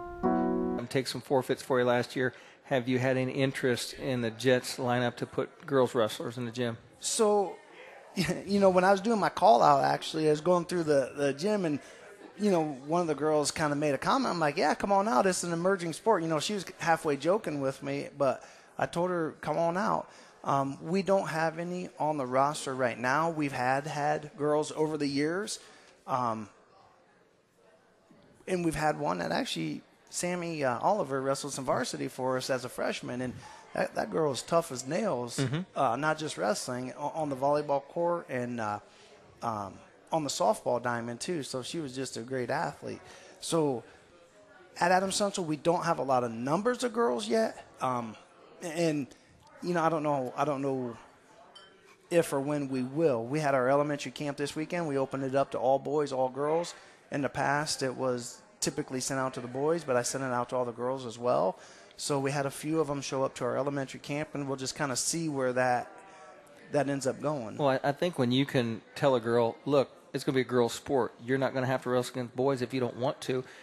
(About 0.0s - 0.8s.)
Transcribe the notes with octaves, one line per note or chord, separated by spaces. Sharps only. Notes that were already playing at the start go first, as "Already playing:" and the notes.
Already playing: F4
F#3 B3 E4 F#4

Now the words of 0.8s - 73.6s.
and take some forfeits for you last year. Have you had any interest in the Jets lineup to put girls wrestlers in the gym? So, you know, when I was doing my call out, actually, I was going through the, the gym and, you know, one of the girls kind of made a comment. I'm like, yeah, come on out. It's an emerging sport. You know, she was halfway joking with me, but I told her, come on out. Um, we don't have any on the roster right now. We've had had girls over the years. Um, and we've had one that actually Sammy uh, Oliver wrestled some varsity for us as a freshman, and that, that girl is tough as nails. Uh, not just wrestling on, on the volleyball court and uh, um, on the softball diamond too. So she was just a great athlete. So at Adams Central, we don't have a lot of numbers of girls yet, um, and you know I don't know I don't know if or when we will. We had our elementary camp this weekend. We opened it up to all boys, all girls. In the past, it was typically sent out to the boys, but I sent it out to all the girls as well. So we had a few of them show up to our elementary camp, and we'll just kind of see where that that ends up going. Well, I, I think when you can tell a girl, look, it's going to be a girls' sport. You're not going to have to wrestle against boys if you don't want to.